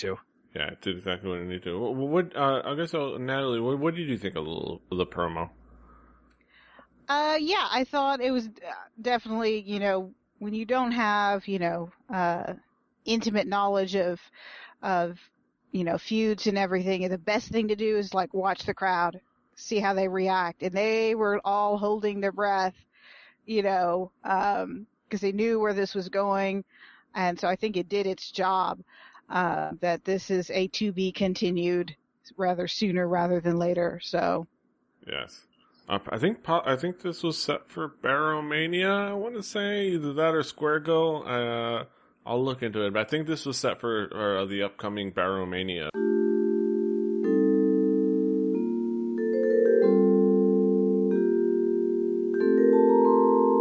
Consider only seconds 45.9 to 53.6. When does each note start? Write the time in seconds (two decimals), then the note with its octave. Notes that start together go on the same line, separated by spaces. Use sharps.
45.94 A3 D4 F4 G4
47.23 G3 C4 D#4 A4
48.53 A#3 F4
49.18 A4
49.33 C5
49.43 A4
49.50 A#4
49.66 G4
49.82 G3 C4 F4 A4
51.11 A#3 F4 G4
52.34 G4
52.40 A3 C4 F4 A4
52.58 A#4
52.73 A5
52.89 A#5
53.05 C6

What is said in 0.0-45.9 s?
to. yeah, it did exactly what it needed to. What, what uh, I guess, uh, Natalie, what, what did you think of the, the promo? Uh, yeah, I thought it was uh, definitely, you know, when you don't have, you know, uh, intimate knowledge of, of, you know, feuds and everything, the best thing to do is like watch the crowd, see how they react. And they were all holding their breath, you know, um, cause they knew where this was going. And so I think it did its job, uh, that this is a to be continued rather sooner rather than later. So, Yes. Uh, I think po- I think this was set for BarraMania. I want to say either that or Square Go. Uh, I'll look into it, but I think this was set for uh, the upcoming BarraMania